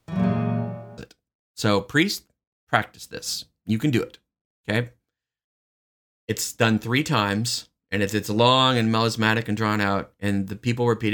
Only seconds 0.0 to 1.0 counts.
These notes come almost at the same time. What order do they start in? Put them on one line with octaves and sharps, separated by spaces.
E3 F#3 A#2 A3 G#3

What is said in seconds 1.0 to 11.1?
it. So priest, practice this. You can do it. Okay. It's done three times, and it's it's long and melismatic and drawn out, and the people repeat